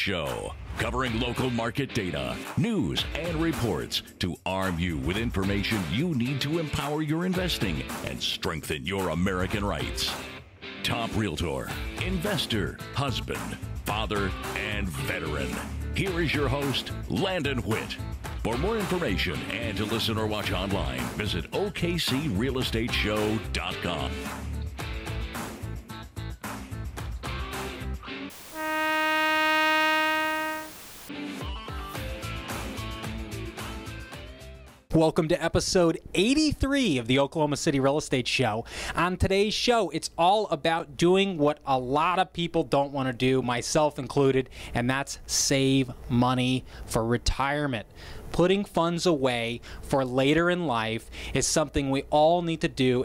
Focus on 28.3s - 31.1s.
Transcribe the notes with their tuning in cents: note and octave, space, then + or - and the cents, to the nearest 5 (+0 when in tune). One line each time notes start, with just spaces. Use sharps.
D#4 +5